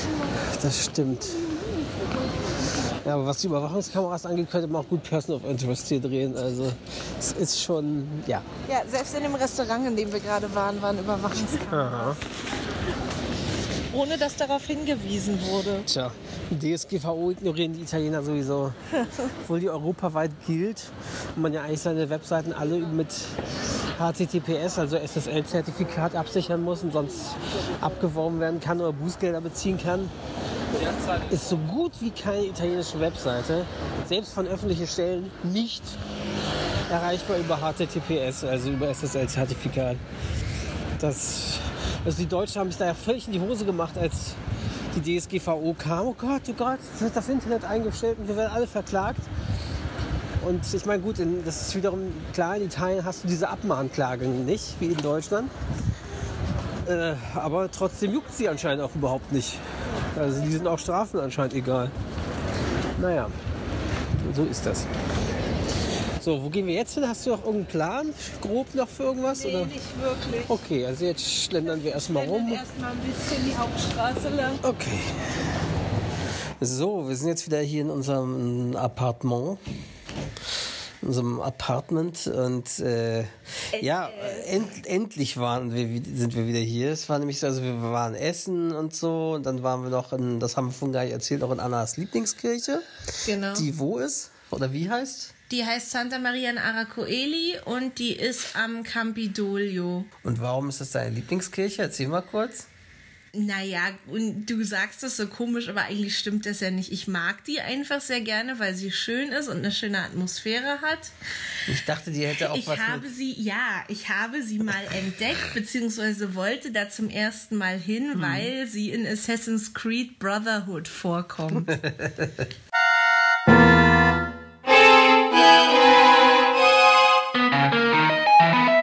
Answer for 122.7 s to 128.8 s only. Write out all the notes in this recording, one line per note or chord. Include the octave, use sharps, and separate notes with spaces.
F5 F#5 A#5
E2 A#3 F4 A5 B5
C4 G#4 A4
B3 E4 G#5 F#6 G6
C4 D#4 B4 G#5
C5 F#5 G#5 C6 D#6
B3
C#3
A#3
D#3
D#5
G#5
E3
B3
E5